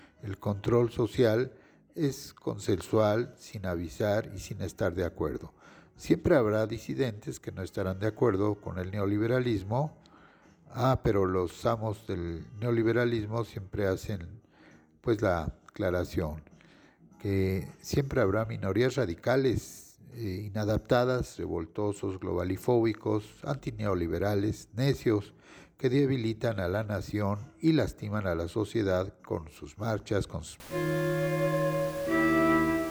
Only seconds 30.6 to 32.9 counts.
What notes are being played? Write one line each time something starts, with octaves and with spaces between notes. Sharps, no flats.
D#3 F4 C#5
D#2 E4 G4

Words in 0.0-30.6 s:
El control social es consensual, sin avisar y sin estar de acuerdo. Siempre habrá disidentes que no estarán de acuerdo con el neoliberalismo Ah, pero los amos del neoliberalismo siempre hacen pues la aclaración que siempre habrá minorías radicales, eh, inadaptadas, revoltosos, globalifóbicos, antineoliberales, necios, que debilitan a la nación y lastiman a la sociedad con sus marchas, con sus